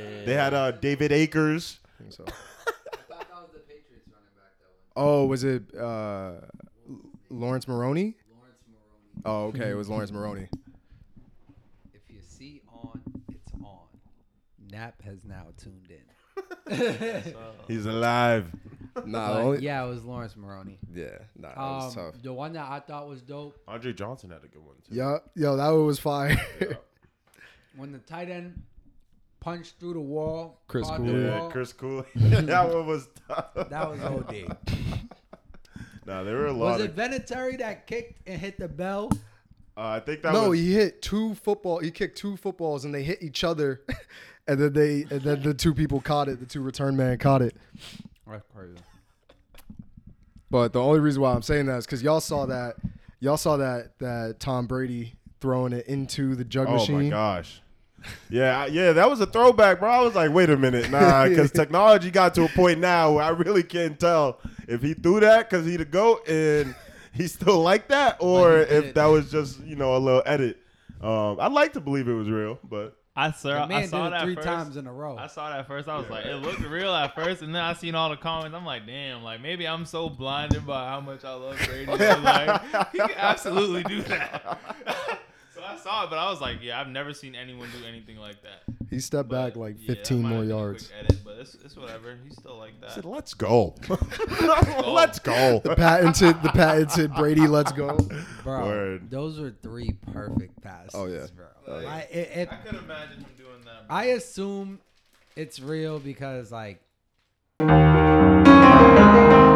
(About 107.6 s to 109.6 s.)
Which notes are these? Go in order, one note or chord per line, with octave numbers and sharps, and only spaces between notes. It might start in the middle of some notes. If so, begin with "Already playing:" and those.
Already playing: D#3
D#2
D#3
F#2
E3 C#4
C4
D2
A#3
F1 G#3
A#3
D#3
C4